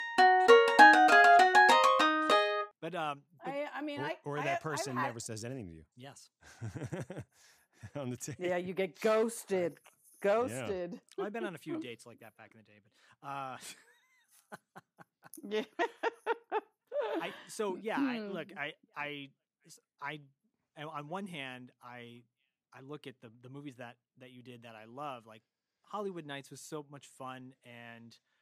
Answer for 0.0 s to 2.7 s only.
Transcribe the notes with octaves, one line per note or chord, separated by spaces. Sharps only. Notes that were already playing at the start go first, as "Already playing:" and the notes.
Already playing: A#5
F#4
A#4 C#5
A#5
D#4 G#5
F#5
G#4 D#5 F5
F5
F#4 F#5
G#5
C5 D#5 A#5
C#6
D#4 D#6
G#4 D#5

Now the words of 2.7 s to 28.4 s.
But um, but, I I mean, or, I, or that person had... never says anything to you. Yes. on the tape. Yeah, you get ghosted. Ghosted. Yeah. Well, I've been on a few dates like that back in the day, but uh yeah. I so yeah, I look, I I I on one hand, I I look at the the movies that that you did that I love, like Hollywood Knights was so much fun and